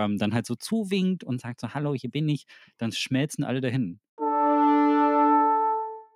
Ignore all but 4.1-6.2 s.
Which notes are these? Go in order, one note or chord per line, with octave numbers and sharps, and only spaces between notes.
D4 A4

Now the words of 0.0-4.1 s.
ähm, dann halt so zuwinkt und sagt so, hallo, hier bin ich, dann schmelzen alle dahin.